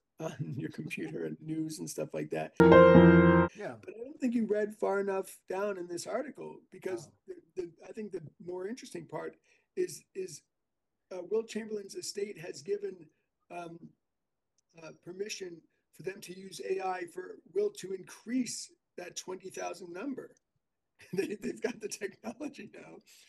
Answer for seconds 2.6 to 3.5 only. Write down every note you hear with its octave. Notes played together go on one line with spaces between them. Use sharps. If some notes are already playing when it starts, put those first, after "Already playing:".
Already playing: F2 E3 A#4
C5
F2 E3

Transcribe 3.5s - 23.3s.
Yeah. But I don't think you read far enough down in this article because the, the, I think the more interesting part is is uh, Wilt Chamberlain's estate has given um, uh, permission for them to use AI for Will to increase that twenty thousand number. they, they've got the technology now